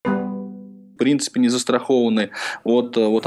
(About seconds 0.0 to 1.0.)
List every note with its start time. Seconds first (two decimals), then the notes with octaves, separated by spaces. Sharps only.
0.05 G3 B3 B4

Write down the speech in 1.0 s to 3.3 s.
принципе, не застрахованы от э, вот